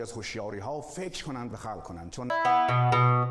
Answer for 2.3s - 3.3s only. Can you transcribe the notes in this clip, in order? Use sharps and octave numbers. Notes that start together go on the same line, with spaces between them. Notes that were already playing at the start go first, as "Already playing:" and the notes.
Already playing: E4
B3
B2
B2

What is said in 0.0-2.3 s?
از هوشیاری ها فکر کنند و خلق کنند. چون